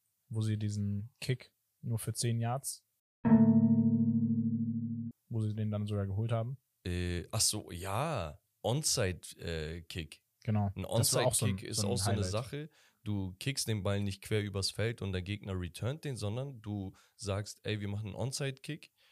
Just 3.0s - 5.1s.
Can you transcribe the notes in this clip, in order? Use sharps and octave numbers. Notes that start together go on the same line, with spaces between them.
A2 D3 A3 A#3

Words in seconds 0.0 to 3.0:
wo sie diesen Kick nur für 10 Yards,